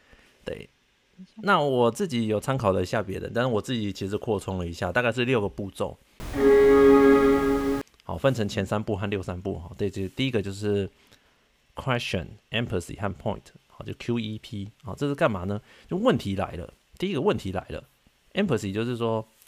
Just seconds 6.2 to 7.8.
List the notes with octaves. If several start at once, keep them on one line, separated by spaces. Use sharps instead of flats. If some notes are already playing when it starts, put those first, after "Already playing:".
C#4 G#4